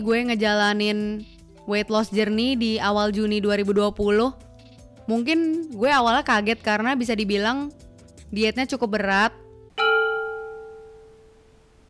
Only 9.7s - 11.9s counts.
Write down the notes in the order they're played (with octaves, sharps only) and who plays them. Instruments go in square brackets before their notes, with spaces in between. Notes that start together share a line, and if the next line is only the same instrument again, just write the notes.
[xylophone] A4 G5 G#5 E6 F6 F#7